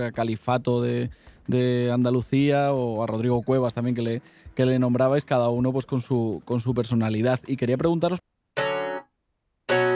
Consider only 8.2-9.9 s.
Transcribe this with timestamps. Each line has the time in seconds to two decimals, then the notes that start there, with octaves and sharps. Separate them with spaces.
8.57 D3 F#3 C#4
9.69 B2 F#3 C#4 F#4